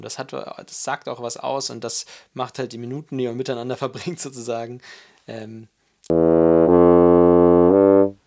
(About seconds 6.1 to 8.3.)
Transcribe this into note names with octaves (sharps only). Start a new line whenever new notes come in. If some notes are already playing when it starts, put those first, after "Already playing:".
Already playing: E2
F2
G2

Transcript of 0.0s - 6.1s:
Das, hat, das sagt auch was aus und das macht halt die Minuten, die man miteinander verbringt, sozusagen, ähm,